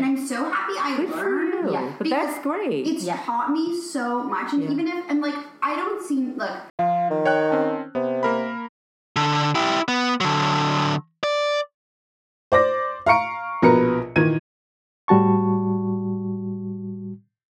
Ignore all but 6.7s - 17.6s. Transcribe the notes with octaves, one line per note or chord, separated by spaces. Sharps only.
F3 F4
D#3
C#5 G5 F#6
C4 C#4 A5
C3 B3
A#3 A#4 B5
D3
E4 G4
B3
D3 F#3
D5
C5 D5 D6 A#6
F5 A#5 C#6 C#7 D7
A#1 B2 A#4 B4 A#5 C#7
A#2 D#3 E3 A#3 G#6 D#7
A2 G3 F#4 A5 C#6